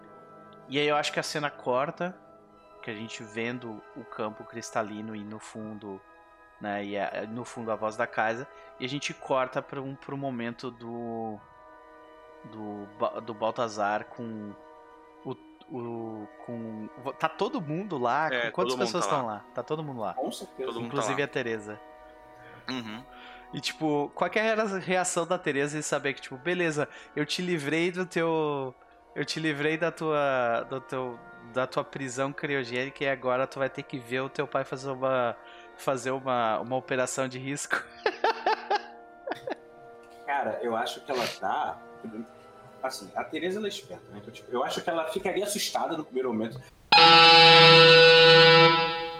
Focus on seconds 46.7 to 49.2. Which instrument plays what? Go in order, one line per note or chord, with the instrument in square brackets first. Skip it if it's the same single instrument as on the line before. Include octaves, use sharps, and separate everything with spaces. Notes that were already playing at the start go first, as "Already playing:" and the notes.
[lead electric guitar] B4 G#5